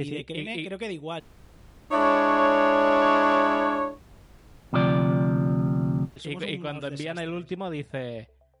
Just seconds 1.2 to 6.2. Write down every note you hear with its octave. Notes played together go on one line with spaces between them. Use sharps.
G#3 D4 E4 C#5
D2 C3 F3 D5